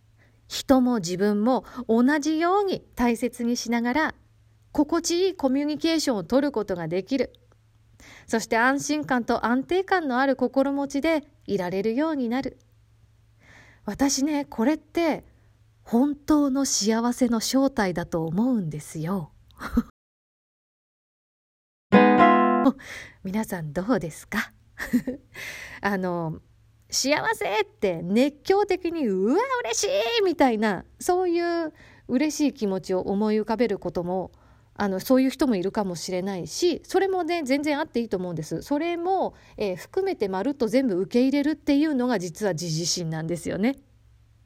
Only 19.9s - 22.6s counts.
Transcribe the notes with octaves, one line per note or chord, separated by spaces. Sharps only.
G#3 B3 D#4
G#3 F4 E5 F5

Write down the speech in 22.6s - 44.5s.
皆さんどうですか？あの、幸せって熱狂的にうわ嬉しいみたいなそういう嬉しい気持ちを思い浮かべることもあのそういう人もいるかもしれないしそれもね全然あっていいと思うんですそれも、えー、含めてまるっと全部受け入れるっていうのが実は自自身なんですよね。